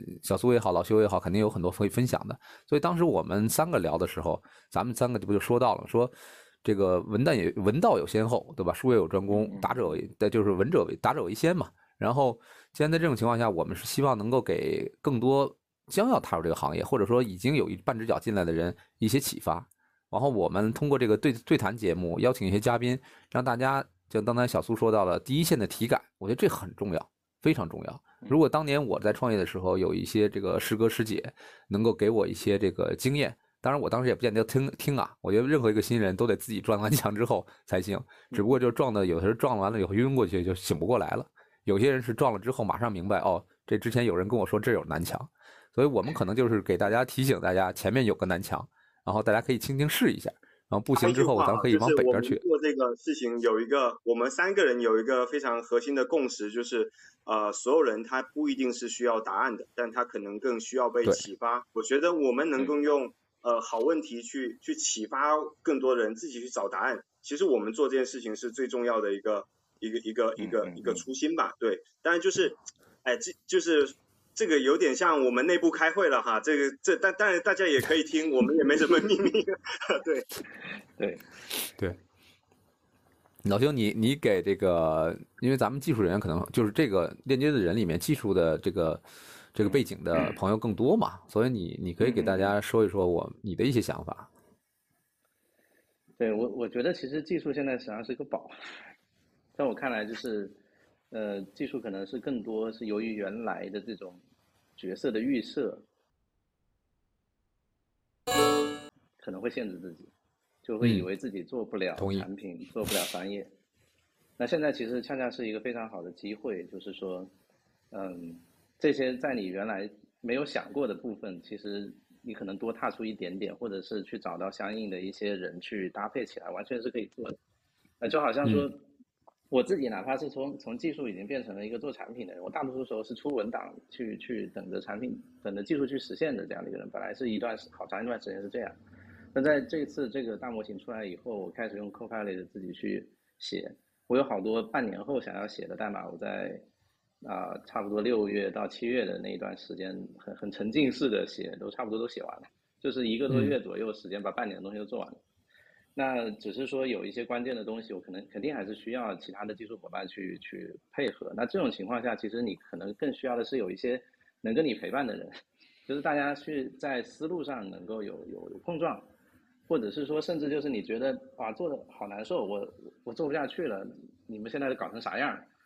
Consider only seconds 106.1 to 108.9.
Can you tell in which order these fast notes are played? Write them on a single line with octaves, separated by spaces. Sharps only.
B3 C#5 D4 A4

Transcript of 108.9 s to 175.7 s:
可能会限制自己，就会以为自己做不了产品，做不了商业。那现在其实恰恰是一个非常好的机会，就是说，嗯，这些在你原来没有想过的部分，其实你可能多踏出一点点，或者是去找到相应的一些人去搭配起来，完全是可以做的。那就好像说，我自己哪怕是从从技术已经变成了一个做产品的人，我大多数时候是出文档去去等着产品等着技术去实现的这样的一个人。本来是一段好长一段时间是这样，那在这次这个大模型出来以后，我开始用 Copilot 自己去写。我有好多半年后想要写的代码，我在啊差不多六月到七月的那一段时间，很很沉浸式的写，都差不多都写完了，就是一个多月左右时间把半年的东西都做完了。那只是说有一些关键的东西，我可能肯定还是需要其他的技术伙伴去去配合。那这种情况下，其实你可能更需要的是有一些能跟你陪伴的人，就是大家去在思路上能够有有有碰撞，或者是说甚至就是你觉得哇做的好难受，我我做不下去了，你们现在都搞成啥样